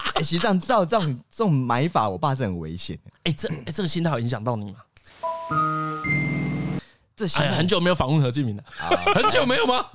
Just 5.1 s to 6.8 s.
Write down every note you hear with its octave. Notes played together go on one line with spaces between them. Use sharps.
E5 B5
D#3 D#6 F6
B1 D3 E3 C7